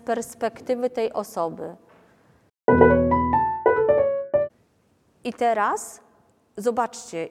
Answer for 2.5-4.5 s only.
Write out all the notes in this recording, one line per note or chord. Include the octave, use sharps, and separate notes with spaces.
E2 B2 B4
B4
C#5
B5
A5
B4
A4
D5
C#5
D5